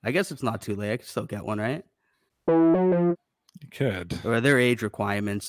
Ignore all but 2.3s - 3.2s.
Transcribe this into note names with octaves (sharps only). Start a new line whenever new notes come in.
E3
F#3
F3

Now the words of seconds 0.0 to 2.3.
I guess it's not too late. I can still get one, right?